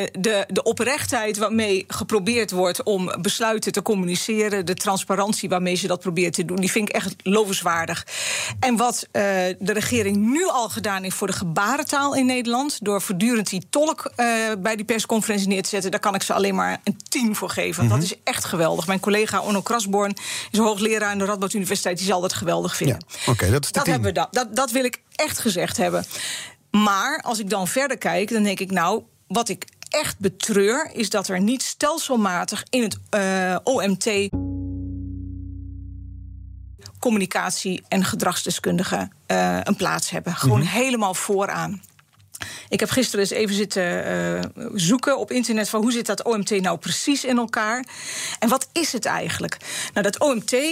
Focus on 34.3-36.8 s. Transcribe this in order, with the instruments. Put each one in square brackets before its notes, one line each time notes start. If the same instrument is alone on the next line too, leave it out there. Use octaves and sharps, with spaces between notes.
[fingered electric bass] B1 F#2 C#4